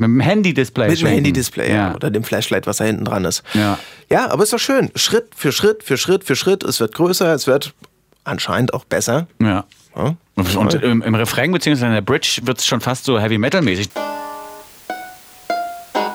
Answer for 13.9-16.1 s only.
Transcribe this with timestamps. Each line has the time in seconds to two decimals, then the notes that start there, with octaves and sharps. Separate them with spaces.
13.96 G#3 D4 D5
14.90 F#5
15.50 F5
15.95 D#3 G3 G#3 F#4 G#4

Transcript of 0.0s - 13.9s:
Mit dem Handy-Display. Mit dem Handy-Display, ja. Oder dem Flashlight, was da hinten dran ist. Ja. Ja, aber ist doch schön. Schritt für Schritt für Schritt für Schritt. Es wird größer, es wird anscheinend auch besser. Ja. ja. Und im, im, Refrain bzw. in der Bridge wird es schon fast so Heavy Metal mäßig.